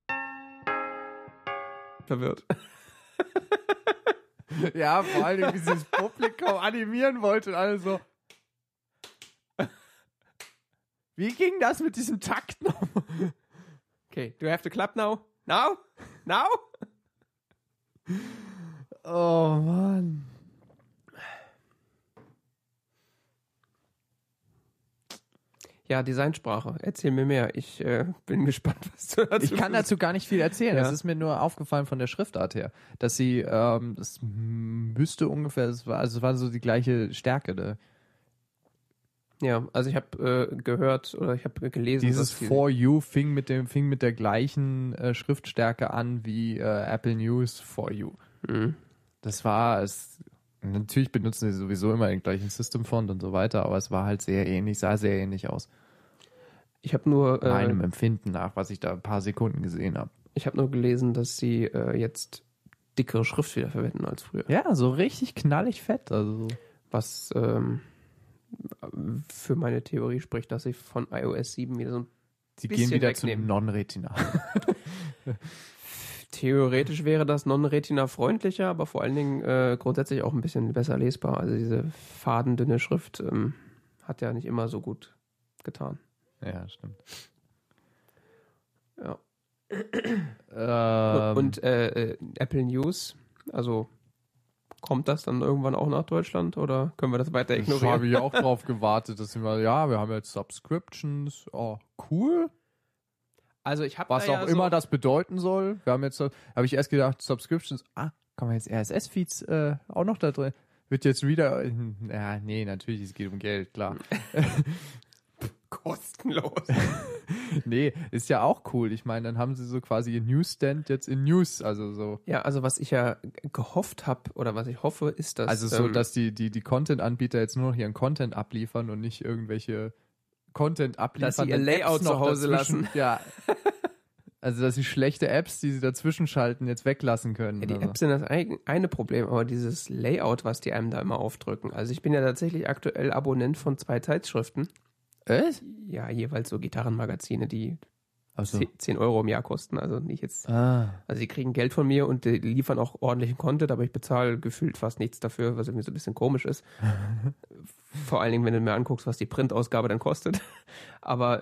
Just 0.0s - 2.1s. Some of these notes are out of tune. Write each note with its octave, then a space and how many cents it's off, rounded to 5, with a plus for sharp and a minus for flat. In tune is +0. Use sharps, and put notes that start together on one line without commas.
C#4 -45 A5 +40
C4 +40 D#4 +0 G#4 +5
G4 +45 C#5 +0 F5 +40